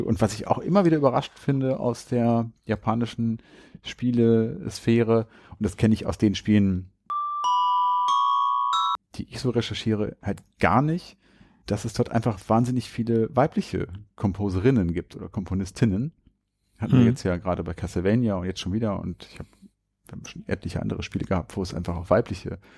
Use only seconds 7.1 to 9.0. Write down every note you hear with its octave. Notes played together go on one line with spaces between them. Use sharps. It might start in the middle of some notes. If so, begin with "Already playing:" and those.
Already playing: D6
B5
C#6
E6